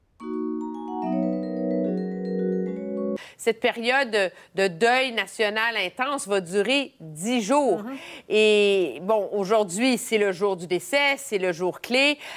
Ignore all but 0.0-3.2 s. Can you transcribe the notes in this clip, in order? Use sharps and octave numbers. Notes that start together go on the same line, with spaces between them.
A#3 D#4 F#4 C#6
C#6
A#5
G#5
F#5
F#3 B3 D#4 E5
C#5
B4
B4
A#4
C#5
B4
F#3 C#4 F#4 G#4
A#4
B4
A#4
F#4
A#4
G#3 C#4 F#4 B4
C#5
C#6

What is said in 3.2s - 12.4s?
cette période de deuil national intense va durer dix jours. Mm-hmm. Et bon, aujourd'hui, c'est le jour du décès, c'est le jour clé.